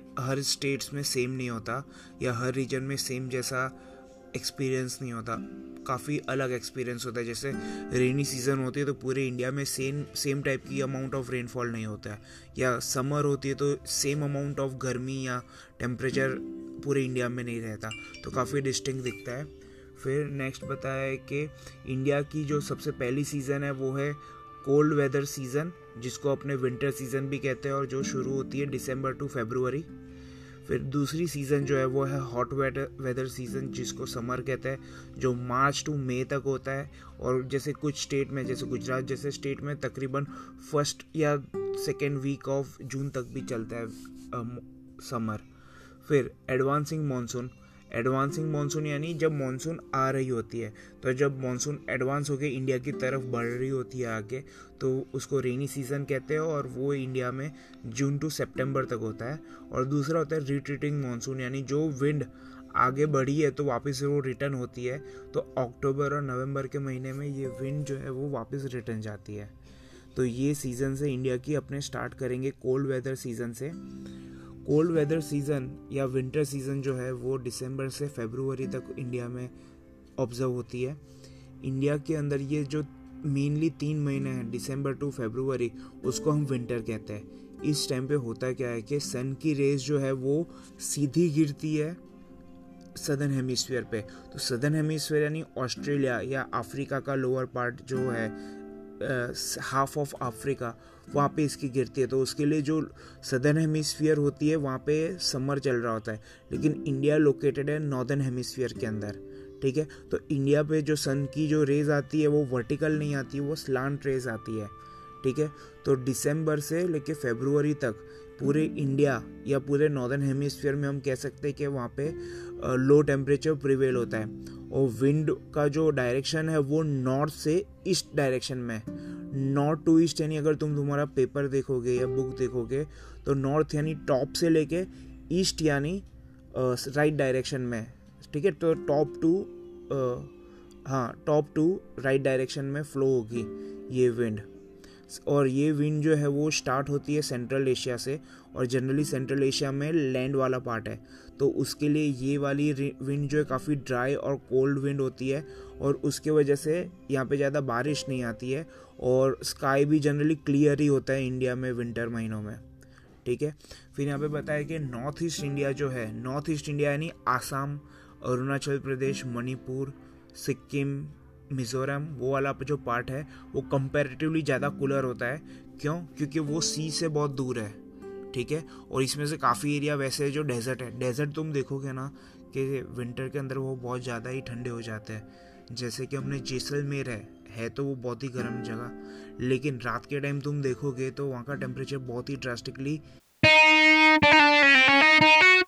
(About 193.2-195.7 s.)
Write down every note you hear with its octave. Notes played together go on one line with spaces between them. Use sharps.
D#4
D4
D#4
D4
C#4
C4
C#4
D#4
D#4
F#4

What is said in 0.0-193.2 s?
हर स्टेट्स में सेम नहीं होता, या हर रीजन में सेम जैसा एक्सपीरियंस नहीं होता। काफ़ी अलग एक्सपीरियंस होता है। जैसे रेनी सीज़न होती है तो पूरे इंडिया में सेम सेम टाइप की अमाउंट ऑफ़ रेनफॉल नहीं होता है। या समर होती है तो सेम अमाउंट ऑफ़ गर्मी या टेम्परेचर पूरे इंडिया में नहीं रहता। तो काफ़ी डिस्टिंग दिखता है। फिर नेक्स्ट बताया कि इंडिया की जो सबसे पहली सीज़न है वो है कोल्ड वेदर सीज़न जिसको अपने विंटर सीज़न भी कहते हैं और जो शुरू होती है दिसंबर टू फेब्रुवरी फिर दूसरी सीज़न जो है वो है हॉट वेदर वेदर सीज़न जिसको समर कहते हैं, जो मार्च टू मई तक होता है। और जैसे कुछ स्टेट में, जैसे गुजरात जैसे स्टेट में तकरीबन फ़र्स्ट या सेकेंड वीक ऑफ़ जून तक भी चलता है समर फिर एडवांसिंग मानसून एडवांसिंग मानसून यानी जब मानसून आ रही होती है तो जब मानसून एडवांस होकर इंडिया की तरफ़ बढ़ रही होती है आगे तो उसको रेनी सीज़न कहते हैं और वो इंडिया में जून टू सितंबर तक होता है। और दूसरा होता है रिट्रीटिंग मानसून, यानी जो विंड आगे बढ़ी है तो वापस वो रिटर्न होती है। तो अक्टूबर और नवंबर के महीने में ये विंड जो है, वो वापस रिटर्न जाती है। तो ये सीज़न से इंडिया की अपने स्टार्ट करेंगे कोल्ड वेदर सीज़न से। कोल्ड वेदर सीज़न या विंटर सीज़न जो है, वो दिसंबर से फेब्रुवरी तक इंडिया में ऑब्ज़र्व होती है। इंडिया के अंदर ये जो मेनली तीन महीने हैं, दिसंबर टू फेब्रुवरी, उसको हम विंटर कहते हैं। इस टाइम पे होता क्या है कि सन की रेज जो है, वो सीधी गिरती है सदर्न हेमिस्फीयर पे। तो सदर्न हेमिस्फीयर यानी ऑस्ट्रेलिया या अफ्रीका का लोअर पार्ट जो है हाफ़ ऑफ़ अफ्रीका वहाँ पे इसकी गिरती है। तो उसके लिए जो सदर्न हेमिसफियर होती है, वहाँ पे समर चल रहा होता है। लेकिन इंडिया लोकेटेड है नॉर्दर्न हेमिसफियर के अंदर, ठीक है? तो इंडिया पे जो सन की जो रेज आती है, वो वर्टिकल नहीं आती, वो स्लांट रेज आती है, ठीक है? तो दिसंबर से लेके फेब्रुवरी तक पूरे इंडिया या पूरे नॉर्दर्न हेमिसफियर में हम कह सकते हैं कि वहाँ पे लो टेम्परेचर प्रिवेल होता है। और विंड का जो डायरेक्शन है वो नॉर्थ से ईस्ट डायरेक्शन में नॉर्थ टू ईस्ट यानी अगर तुम तुम्हारा पेपर देखोगे या बुक देखोगे तो नॉर्थ यानी टॉप से लेके ईस्ट यानी राइट डायरेक्शन में ठीक है? तो टॉप टू हाँ टॉप टू राइट डायरेक्शन में फ्लो होगी ये विंड और ये विंड जो है वो स्टार्ट होती है सेंट्रल एशिया से और जनरली सेंट्रल एशिया में लैंड वाला पार्ट है। तो उसके लिए ये वाली विंड जो है काफ़ी ड्राई और कोल्ड विंड होती है और उसके वजह से यहाँ पे ज़्यादा बारिश नहीं आती है और स्काई भी जनरली क्लियर ही होता है इंडिया में विंटर महीनों में। ठीक है? फिर यहाँ पे बताया कि नॉर्थ ईस्ट इंडिया जो है नॉर्थ ईस्ट इंडिया यानी आसाम, अरुणाचल प्रदेश, मणिपुर, सिक्किम मिज़ोरम, वो वाला जो पार्ट है, वो कंपेरेटिवली ज़्यादा कूलर होता है। क्यों? क्योंकि वो सी से बहुत दूर है, ठीक है? और इसमें से काफ़ी एरिया वैसे जो डेजर्ट है। डेजर्ट तुम देखोगे ना कि विंटर के अंदर वो बहुत ज़्यादा ही ठंडे हो जाते हैं। जैसे कि हमने जैसलमेर है है तो वो बहुत ही गर्म जगह, लेकिन रात के टाइम तुम देखोगे तो वहाँ का टेम्परेचर बहुत ही ड्रास्टिकली